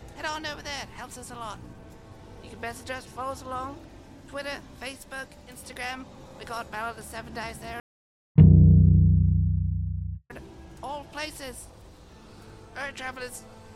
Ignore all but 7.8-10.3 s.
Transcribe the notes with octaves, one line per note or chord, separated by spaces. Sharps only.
C2 F#2 D#3